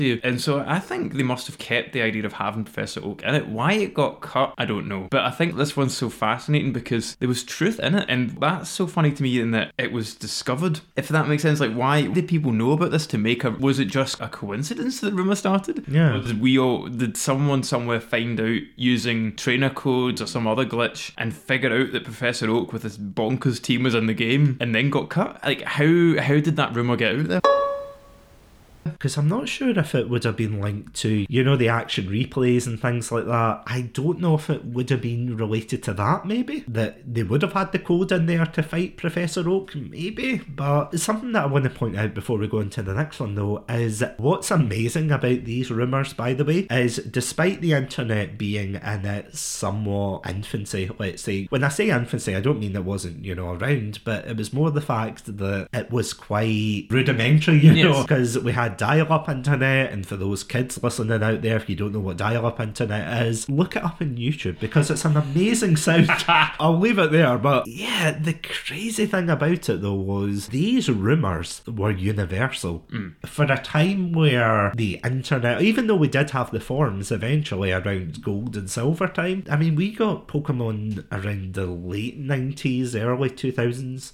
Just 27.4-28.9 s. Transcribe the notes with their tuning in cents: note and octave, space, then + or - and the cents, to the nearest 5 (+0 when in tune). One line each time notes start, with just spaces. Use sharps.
C#5 +25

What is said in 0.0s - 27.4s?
you. And so I think they must have kept the idea of having Professor Oak in it. Why it got cut, I don't know. But I think this one's so fascinating because there was truth in it. And that's so funny to me in that it was discovered. If that makes sense, like why did people know about this to make a was it just a coincidence that rumor started? Yeah. Or did we all did someone somewhere find out using trainer codes or some other glitch and figure out that Professor Oak with this bonkers team was in the game and then got cut? Like how how did that rumor get out there?